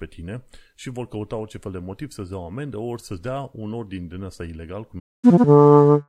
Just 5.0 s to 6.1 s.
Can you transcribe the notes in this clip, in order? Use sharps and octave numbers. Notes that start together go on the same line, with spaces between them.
B3
F3
B3
D3